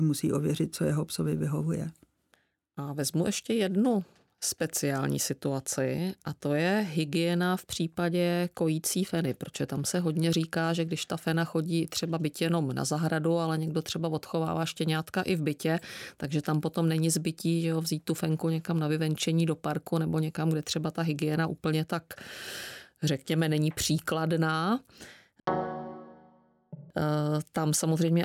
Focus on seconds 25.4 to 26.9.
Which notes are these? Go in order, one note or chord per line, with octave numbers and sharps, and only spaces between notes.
D#2 F#3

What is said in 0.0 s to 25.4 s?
musí ověřit, co jeho psovi vyhovuje. A vezmu ještě jednu speciální situaci a to je hygiena v případě kojící feny, protože tam se hodně říká, že když ta fena chodí třeba byt jenom na zahradu, ale někdo třeba odchovává štěňátka i v bytě, takže tam potom není zbytí, že jo, vzít tu fenku někam na vyvenčení do parku nebo někam, kde třeba ta hygiena úplně tak řekněme není příkladná.